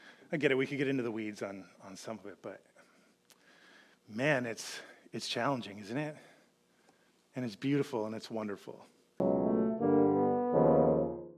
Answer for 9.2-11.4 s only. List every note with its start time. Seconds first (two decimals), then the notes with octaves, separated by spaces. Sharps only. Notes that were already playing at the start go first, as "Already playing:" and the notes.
Already playing: C#2 B2 F#3
9.44 A3
9.79 G2 D3 G3 A#3
10.15 B3
10.52 D#2 C#3 F3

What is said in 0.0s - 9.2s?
I get it. We could get into the weeds on, on some of it, but man, it's, it's challenging, isn't it? And it's beautiful and it's wonderful.